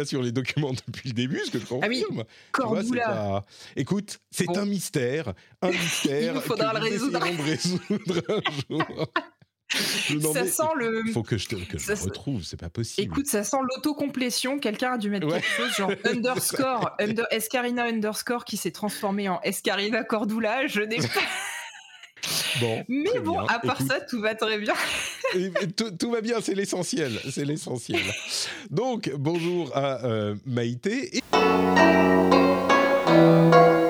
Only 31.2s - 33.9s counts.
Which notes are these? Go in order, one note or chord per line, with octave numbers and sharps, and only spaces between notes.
F#2 B3 F#4 A4
E4 G4 A#5
C#4 C5
B3 C#4 C#5
E3 G3 B3 D#4
B4 C#5 F5